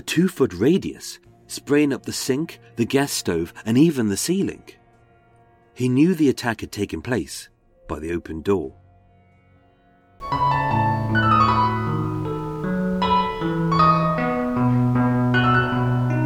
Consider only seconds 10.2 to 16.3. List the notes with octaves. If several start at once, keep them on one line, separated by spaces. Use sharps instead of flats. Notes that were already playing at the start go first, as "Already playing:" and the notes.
Already playing: C#6
C#3 B5
A5
A2 A5
A2
F#6
E6
D#6
C#6
F#4 B5
D#3
A4
F#3
A4 B5
E3
C#6
D#5 D#6
B3
B2
B2
F#4 F#6
E6
F#6
B2
D#4